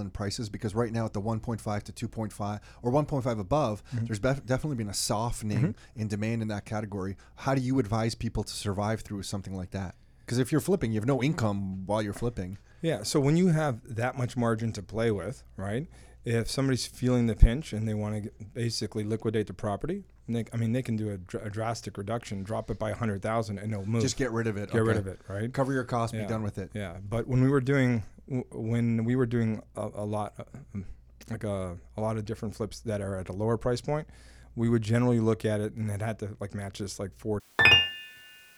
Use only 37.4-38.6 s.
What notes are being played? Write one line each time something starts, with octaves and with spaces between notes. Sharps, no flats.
A6
D#7
F7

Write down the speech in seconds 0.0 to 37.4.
in prices? Because right now, at the 1.5 to 2.5 or 1.5 above, there's bef- definitely been a softening in demand in that category. How do you advise people to survive through something like that? Because if you're flipping, you have no income while you're flipping. Yeah. So when you have that much margin to play with, right? If somebody's feeling the pinch and they want to basically liquidate the property, they, I mean, they can do a, dr- a drastic reduction, drop it by a hundred thousand, and it'll move. Just get rid of it. Get rid of it, right? Cover your costs. Yeah. Be done with it. Yeah. But when we were doing, w- when we were doing a, a lot, uh, um, like a, a lot of different flips that are at a lower price point, we would generally look at it, and it had to like match this like four